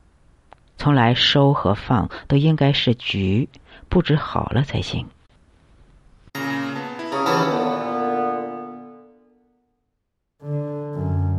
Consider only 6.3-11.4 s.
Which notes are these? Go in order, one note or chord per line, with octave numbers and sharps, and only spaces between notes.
A#2 C#3 A#5
B3 A5
E4
C#3 A#5 C#6 D#6
D#2 E3 C#4 F#5 A5 B5
A#2 D3 B3
D3
F#2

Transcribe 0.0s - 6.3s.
从来收和放都应该是局布置好了才行。